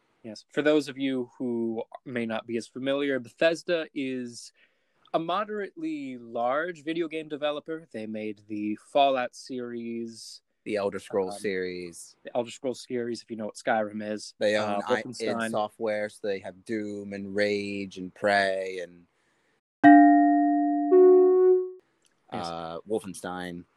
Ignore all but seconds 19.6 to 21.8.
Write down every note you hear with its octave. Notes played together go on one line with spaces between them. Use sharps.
D4 F5 A#6
F#4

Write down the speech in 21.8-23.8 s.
Yes. uh, Wolfenstein.